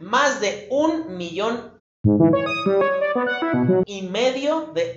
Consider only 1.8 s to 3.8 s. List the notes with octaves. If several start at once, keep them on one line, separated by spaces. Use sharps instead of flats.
G#2
E3
C#5
D#6
G3
C#5
D5
B3
F#5
E4
B2
F#3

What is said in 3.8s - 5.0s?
y medio de